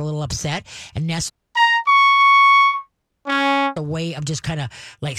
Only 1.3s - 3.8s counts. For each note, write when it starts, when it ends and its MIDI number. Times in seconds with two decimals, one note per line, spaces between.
1.54 1.78 82
1.88 2.79 85
3.27 3.66 61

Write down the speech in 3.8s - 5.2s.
a way of just kind of like